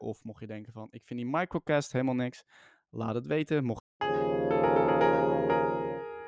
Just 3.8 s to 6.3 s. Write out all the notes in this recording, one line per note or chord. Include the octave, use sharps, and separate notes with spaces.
D#2 C#3 F3 G#4
A4
G#4 A#4
A4
G#4 A#4
G#4 A#4
G#4 A#4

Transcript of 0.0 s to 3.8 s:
Of mocht je denken van ik vind die microcast helemaal niks. Laat het weten. Mocht